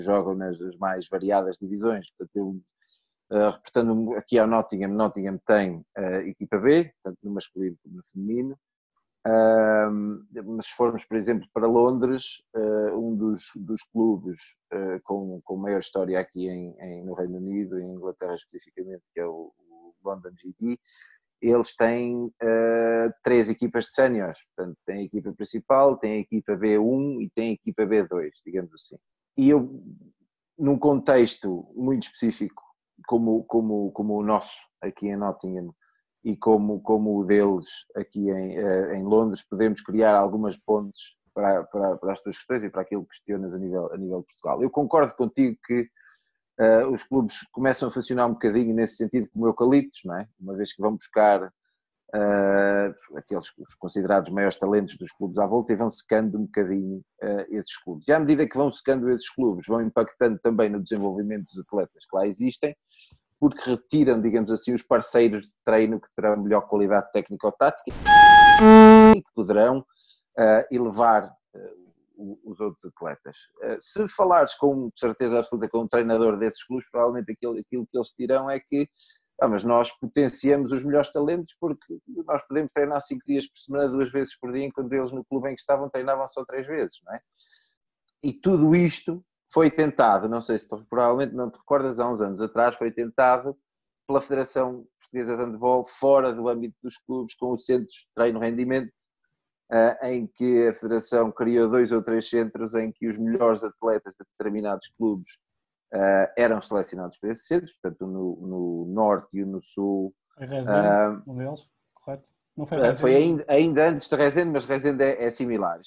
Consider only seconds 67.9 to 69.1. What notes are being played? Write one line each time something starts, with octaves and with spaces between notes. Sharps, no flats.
G#5
A3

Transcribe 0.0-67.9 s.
jogam nas mais variadas divisões. Portanto, eu, reportando aqui ao Nottingham, Nottingham tem equipa B, tanto no masculino como no feminino, Uh, mas se formos, por exemplo, para Londres, uh, um dos, dos clubes uh, com, com maior história aqui em, em, no Reino Unido, em Inglaterra especificamente, que é o, o London GD, eles têm ah, três equipas de séniores. Portanto, tem a equipa principal, tem a equipa B1 e tem a equipa B2, digamos assim. E eu, num contexto muito específico, como, como, como o nosso, aqui em Nottingham, e como, como o deles aqui em, eh, em Londres, podemos criar algumas pontes para, para, para, as tuas questões e para aquilo que questionas a nível, a nível de Portugal. Eu concordo contigo que uh, os clubes começam a funcionar um bocadinho nesse sentido como eucaliptos, não é? Uma vez que vão buscar uh, aqueles os considerados maiores talentos dos clubes à volta e vão secando um bocadinho uh, esses clubes. E à medida que vão secando esses clubes, vão impactando também no desenvolvimento dos atletas que lá existem, porque retiram, digamos assim, os parceiros de treino que terão melhor qualidade técnica ou tática